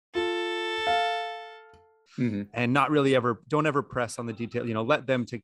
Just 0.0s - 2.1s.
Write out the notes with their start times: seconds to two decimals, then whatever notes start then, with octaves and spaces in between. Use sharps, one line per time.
0.15 F4 A4
0.87 F5